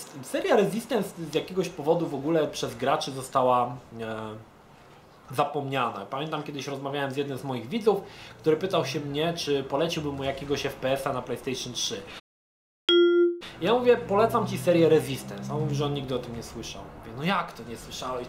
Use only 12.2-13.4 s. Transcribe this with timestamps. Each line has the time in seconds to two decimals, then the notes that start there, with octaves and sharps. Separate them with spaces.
12.89 F4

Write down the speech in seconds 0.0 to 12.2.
Seria Resistance z jakiegoś powodu w ogóle przez graczy została e, zapomniane. Pamiętam kiedyś rozmawiałem z jednym z moich widzów, który pytał się mnie, czy poleciłbym mu jakiegoś FPS-a na PlayStation 3.